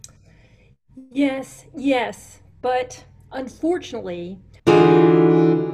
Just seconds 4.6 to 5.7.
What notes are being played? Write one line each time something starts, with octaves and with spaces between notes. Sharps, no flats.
D3 E3 D#4 F4 F#4 G#4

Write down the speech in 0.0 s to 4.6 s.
Yes, yes, but unfortunately,